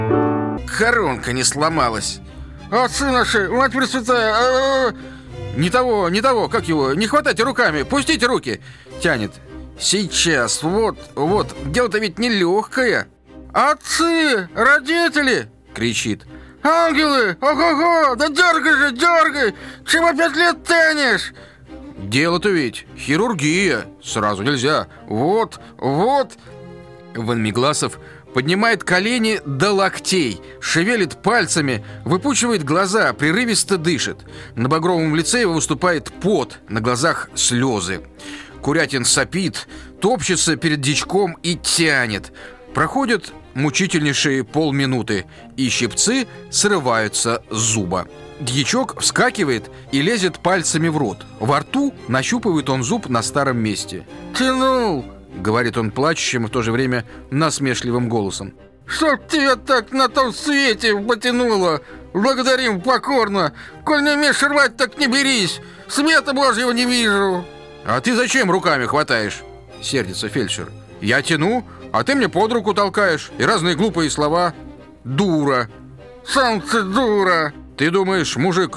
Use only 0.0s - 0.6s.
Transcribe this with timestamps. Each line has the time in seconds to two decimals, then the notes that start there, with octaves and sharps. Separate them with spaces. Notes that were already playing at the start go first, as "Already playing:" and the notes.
Already playing: A2 A3
0.09 D4 F#4 A4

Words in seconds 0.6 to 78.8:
коронка не сломалась. Отцы наши, мать пресвятая! А -а -а! Не того, не того, как его? Не хватайте руками, пустите руки! Тянет. Сейчас, вот, вот, дело-то ведь нелегкое. Отцы, родители! Кричит. Ангелы, ого-го, да дергай же, дергай! Чем опять лет тянешь? Дело-то ведь хирургия, сразу нельзя. Вот, вот. Ван Мигласов поднимает колени до локтей, шевелит пальцами, выпучивает глаза, прерывисто дышит. На багровом лице его выступает пот, на глазах слезы. Курятин сопит, топчется перед дичком и тянет. Проходят мучительнейшие полминуты, и щипцы срываются с зуба. Дьячок вскакивает и лезет пальцами в рот. Во рту нащупывает он зуб на старом месте. «Тянул!»— говорит он плачущим и в то же время насмешливым голосом. «Чтоб тебя так на том свете потянуло! Благодарим покорно! Коль не умеешь рвать, так не берись! Света Божьего не вижу!» «А ты зачем руками хватаешь?»— сердится фельдшер. «Я тяну, а ты мне под руку толкаешь и разные глупые слова. Дура!» «Сам ты дура!» «Ты думаешь, мужик,